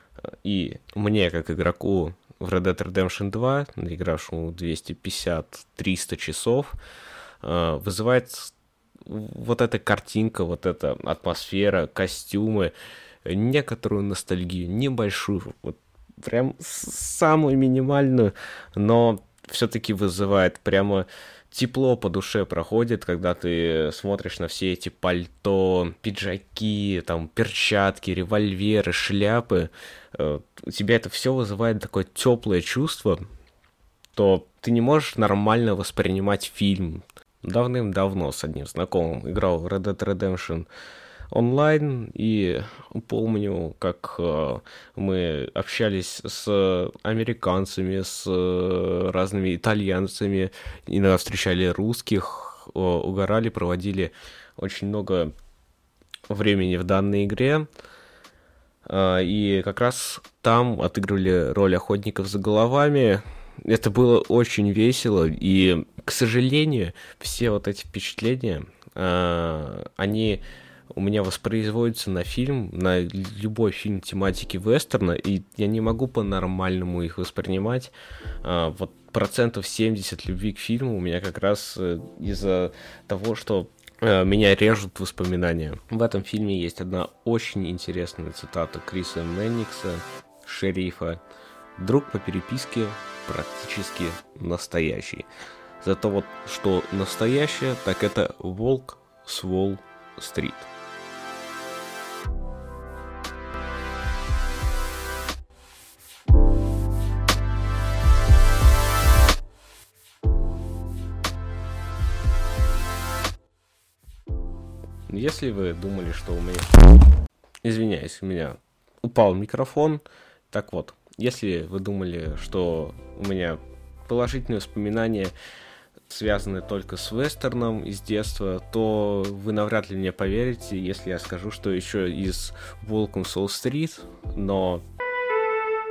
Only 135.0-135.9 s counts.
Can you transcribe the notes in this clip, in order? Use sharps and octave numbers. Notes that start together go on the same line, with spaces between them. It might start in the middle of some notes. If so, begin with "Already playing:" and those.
Already playing: B4
A4